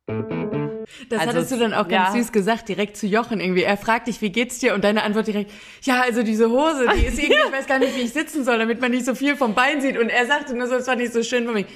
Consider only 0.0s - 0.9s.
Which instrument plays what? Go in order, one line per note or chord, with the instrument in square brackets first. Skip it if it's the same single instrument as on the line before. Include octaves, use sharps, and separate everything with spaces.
[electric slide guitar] A2 [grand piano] A3
[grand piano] A3
[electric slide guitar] E3 B3 [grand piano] A3
[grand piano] G#3
[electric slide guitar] D3 [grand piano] A3